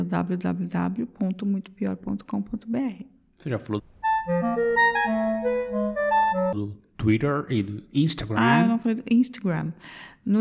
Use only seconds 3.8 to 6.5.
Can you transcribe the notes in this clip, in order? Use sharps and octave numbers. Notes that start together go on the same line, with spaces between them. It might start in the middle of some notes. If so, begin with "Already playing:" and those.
A5
F3
A#3
A#4
A#5
G#5
A3
B4
G#3
D5
A5
F#3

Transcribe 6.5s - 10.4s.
do Twitter e do Instagram? Ah, eu não falei do Instagram. No